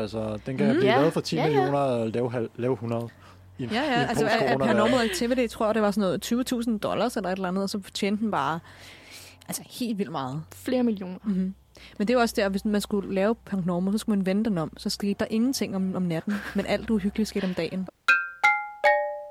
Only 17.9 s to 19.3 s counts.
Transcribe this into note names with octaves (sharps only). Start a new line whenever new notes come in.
F6 G6 D#7 E7
G#5 F6 C7
D5 G#5 A#6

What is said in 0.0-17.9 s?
Altså, den kan mm, blive Ja. lavet for 10 Ja, ja. millioner og lave, lave 100. I, Ja, ja. i Altså, at. Paranormal Activity, tror jeg, det var sådan noget 20.000 dollars eller et eller andet, og så tjente den bare altså helt vildt meget. Flere millioner. Mm-hmm. Men det er også der, hvis man skulle lave Paranormal, så skulle man vente den om. Så skete der ingenting om, om natten, men alt uhyggeligt skete om dagen.